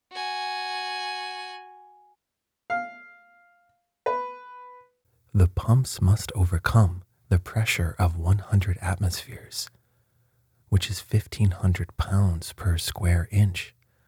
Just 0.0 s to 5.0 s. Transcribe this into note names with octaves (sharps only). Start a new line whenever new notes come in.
F#4 G#5
F5
B4